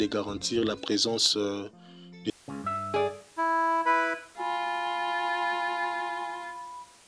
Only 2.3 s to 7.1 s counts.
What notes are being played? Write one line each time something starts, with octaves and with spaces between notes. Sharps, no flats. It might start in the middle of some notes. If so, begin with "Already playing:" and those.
C#2 C#3
G2 E5
G#4 D5
E4
E4 B4 B5
F4 G#5 B5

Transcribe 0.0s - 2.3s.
de garantir la présence euh, de